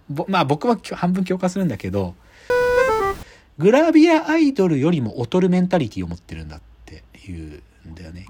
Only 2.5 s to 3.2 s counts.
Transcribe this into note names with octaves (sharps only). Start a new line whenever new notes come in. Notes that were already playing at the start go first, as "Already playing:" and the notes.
Already playing: B4
C5
A4
G4